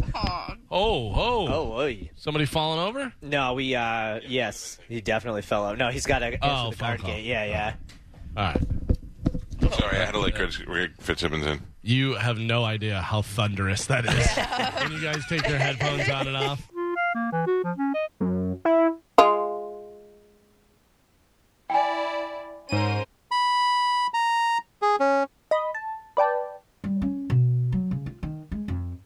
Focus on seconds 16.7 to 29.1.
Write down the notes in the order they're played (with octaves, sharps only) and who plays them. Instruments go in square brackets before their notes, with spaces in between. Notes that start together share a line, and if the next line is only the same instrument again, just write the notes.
[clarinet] F4
F5
A#3
E3
F#4
F3
C#4
D#5
[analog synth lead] F#2
E4
[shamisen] G#3 F4
[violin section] E4 D5 [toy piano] G5 G#5
[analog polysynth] G#2 D#7 [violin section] C#4 A#4 C5
[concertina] B5
A#5
G#4
C#4
[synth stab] D#5 B5
A5
B4 D5 G5 A5
[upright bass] G3
C#4
B2
F#3
C#3
F4
D#3
G#3
F2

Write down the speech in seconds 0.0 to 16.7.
Oh, oh. Oh, oy. Somebody falling over? No, we. uh Yes, he definitely fell over. No, he's got a Oh, the phone card call. gate. Yeah, yeah. All right. I'm Sorry, I had to let Chris Rick Fitzsimmons in. You have no idea how thunderous that is. when you guys take your headphones on and off.